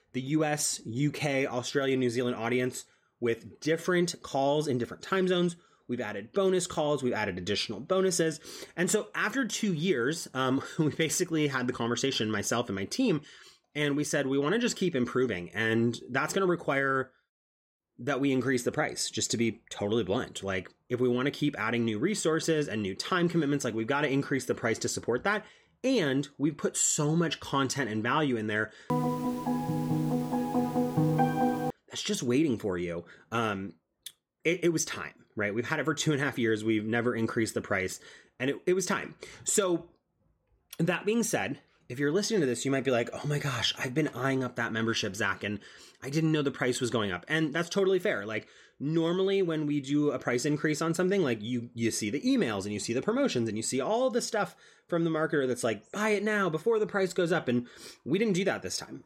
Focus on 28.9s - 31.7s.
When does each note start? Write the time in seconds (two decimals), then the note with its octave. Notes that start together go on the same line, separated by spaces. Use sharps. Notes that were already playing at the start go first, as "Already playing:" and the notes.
Already playing: D#3 B3 B5
29.04 B3
29.24 B3
29.46 B3 G#5
29.68 D#3
29.90 D#3
30.11 B3
30.32 B3 G#5
30.54 B3
30.75 B3
30.97 D#3
31.18 B3 G5
31.41 B3